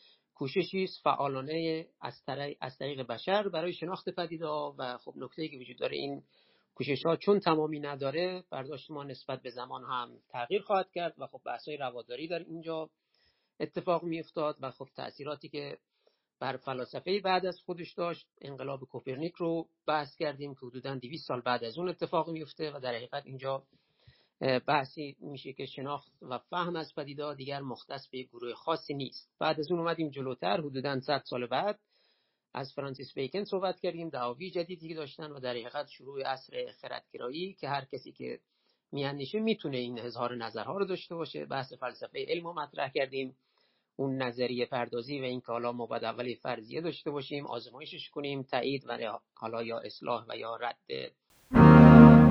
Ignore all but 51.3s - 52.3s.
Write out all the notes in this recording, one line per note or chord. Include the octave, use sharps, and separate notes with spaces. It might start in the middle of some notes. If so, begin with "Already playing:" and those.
D#2 D#3 F#3 A#3 C4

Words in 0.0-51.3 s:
کوششی است فعالانه از طریق بشر برای شناخت پدیده و خب نکته که وجود داره این کوشش ها چون تمامی نداره برداشت ما نسبت به زمان هم تغییر خواهد کرد و خب بحث های رواداری در اینجا اتفاق می افتاد و خب تاثیراتی که بر فلاسفه بعد از خودش داشت انقلاب کوپرنیک رو بحث کردیم که حدودا 200 سال بعد از اون اتفاق میفته و در حقیقت اینجا بحثی میشه که شناخت و فهم از پدیده دیگر مختص به گروه خاصی نیست. بعد از اون اومدیم جلوتر حدودا 100 سال بعد از فرانسیس بیکن صحبت کردیم دعاوی جدیدی داشتن و در حقیقت شروع عصر خردگرایی که هر کسی که میاندیشه می‌تونه این اظهار نظرها رو داشته باشه. بحث فلسفه علم رو مطرح کردیم. اون نظریه پردازی و این که حالا ما باید اولی فرضیه داشته باشیم آزمایشش کنیم تایید و حالا یا اصلاح و یا رد